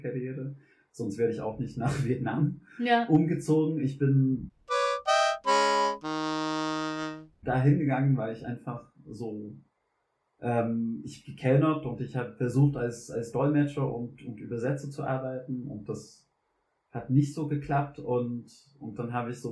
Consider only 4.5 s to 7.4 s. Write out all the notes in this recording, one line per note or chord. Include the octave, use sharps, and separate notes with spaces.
B4 C#5 D6
D#5 E5 G5
G#3 C#4 B5
D#3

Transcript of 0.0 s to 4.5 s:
Karriere, sonst wäre ich auch nicht nach Vietnam Ja. umgezogen. Ich bin